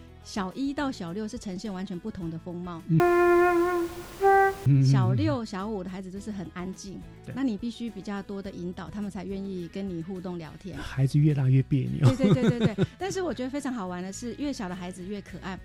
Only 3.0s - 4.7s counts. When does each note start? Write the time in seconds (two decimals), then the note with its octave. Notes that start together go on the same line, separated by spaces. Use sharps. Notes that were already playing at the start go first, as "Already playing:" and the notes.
Already playing: F4
4.20 G4